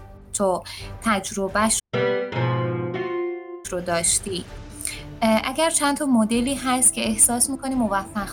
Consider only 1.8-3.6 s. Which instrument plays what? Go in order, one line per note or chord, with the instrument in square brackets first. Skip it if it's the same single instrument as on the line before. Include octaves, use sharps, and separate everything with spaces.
[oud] G3 B3
G#2 B2 F3
F4 F#4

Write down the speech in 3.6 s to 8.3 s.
رو داشتی اگر چند تا مدلی هست که احساس می‌کنی موفق